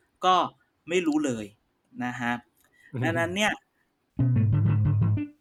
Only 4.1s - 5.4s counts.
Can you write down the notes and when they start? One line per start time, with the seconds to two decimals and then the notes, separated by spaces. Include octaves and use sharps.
4.19 B2 C#4
4.35 G#2 A3
4.52 G#2 D3
4.65 E3
4.68 G#2 D3
4.85 G#2 D3
5.01 G#2 E3
5.17 D4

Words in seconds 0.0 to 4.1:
ก็ไม่รู้เลยนะฮะดังนั้นเนี่ย